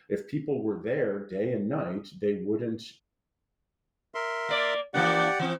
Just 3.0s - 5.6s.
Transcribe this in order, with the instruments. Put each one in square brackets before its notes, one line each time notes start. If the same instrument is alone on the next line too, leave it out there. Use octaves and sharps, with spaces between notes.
[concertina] A#4 E5 C6
[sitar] A#3 D5
[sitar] E3 A#3 D4 [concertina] G4 D5 F#5
[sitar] E3 C4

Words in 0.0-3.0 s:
If people were there day and night, they wouldn't